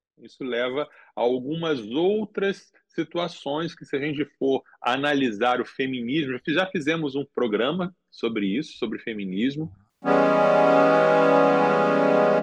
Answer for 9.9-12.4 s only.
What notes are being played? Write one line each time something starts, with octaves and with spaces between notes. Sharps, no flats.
E3 G3 G#3 B3 C#4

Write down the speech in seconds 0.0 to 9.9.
Isso leva a algumas outras situações que, se a gente for analisar o feminismo, já fizemos um programa sobre isso, sobre feminismo,